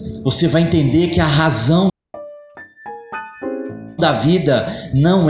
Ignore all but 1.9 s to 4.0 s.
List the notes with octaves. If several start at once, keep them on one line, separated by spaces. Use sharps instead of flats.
D5
A6
A#4 G#5
A5 D#6 F#6 A6 D#7
C4 C#4 E4 G4 G#4 C5
A1